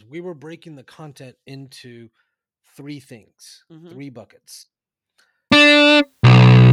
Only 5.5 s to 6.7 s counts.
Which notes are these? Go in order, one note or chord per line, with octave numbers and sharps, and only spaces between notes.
D4
B1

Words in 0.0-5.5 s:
We were breaking the content into three things, mm-hmm. three buckets.